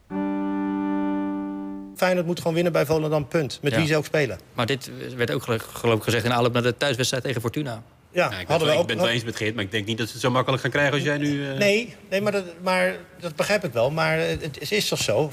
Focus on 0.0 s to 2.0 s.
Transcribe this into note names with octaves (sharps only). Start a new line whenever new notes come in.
G3 D4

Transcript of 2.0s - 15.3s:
Feyenoord moet gewoon winnen bij Volendam, punt. Met wie ze ook spelen. Maar dit werd ook geloof ik gezegd in aanloop naar de thuiswedstrijd tegen Fortuna. Ja, ja ik hadden we ook, ik ben het wel eens met Geert, maar ik denk niet dat ze het zo makkelijk gaan krijgen als jij nu... Uh... Nee, nee maar, dat, maar dat begrijp ik wel. Maar het is toch zo?